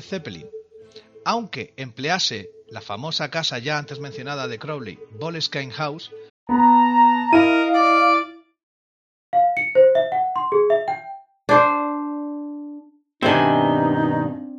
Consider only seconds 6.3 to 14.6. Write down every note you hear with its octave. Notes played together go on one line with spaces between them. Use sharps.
B3 A5 A#5
E4 A#4 D#5 F5 D#7
D5 D6
F5
C#7
C5
E5
F#5
C6
G#4
E5
G5
D4 C5
G2 B2 D#3 C4 D4 D#4 E5 G#5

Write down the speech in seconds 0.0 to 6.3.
Zeppelin, aunque emplease la famosa casa ya antes mencionada de Crowley, Boleskine House,